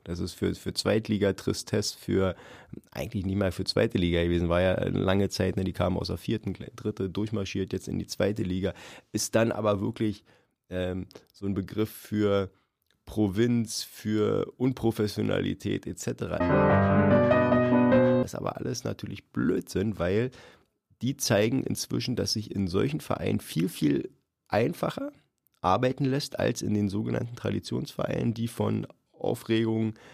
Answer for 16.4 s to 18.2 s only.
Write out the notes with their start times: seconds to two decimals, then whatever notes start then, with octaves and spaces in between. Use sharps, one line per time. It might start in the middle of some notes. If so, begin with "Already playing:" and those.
Already playing: F2 D#5
16.49 D3 G3 C4
16.70 G2
16.90 D3 G#3
17.11 B2 D5
17.31 B3 D4 D#5
17.51 B2 D#5
17.72 B3 D4
17.92 B2 C5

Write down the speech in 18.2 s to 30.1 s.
Ist aber alles natürlich Blödsinn, weil die zeigen inzwischen, dass sich in solchen Vereinen viel, viel einfacher arbeiten lässt als in den sogenannten Traditionsvereinen, die von Aufregung